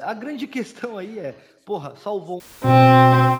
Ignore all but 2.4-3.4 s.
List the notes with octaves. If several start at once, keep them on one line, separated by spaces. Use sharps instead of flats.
B2 C4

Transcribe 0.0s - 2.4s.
a grande questão aí é, porra, salvou